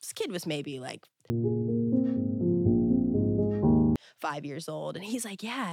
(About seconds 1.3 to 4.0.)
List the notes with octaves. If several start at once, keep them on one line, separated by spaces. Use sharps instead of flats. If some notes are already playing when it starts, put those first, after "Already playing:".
Already playing: A#2 A#3
G#4
A#3
C4
G#2
F3
A#1
C4
G#2
G#3
D#2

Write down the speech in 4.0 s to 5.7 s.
five years old. And he's like, yeah.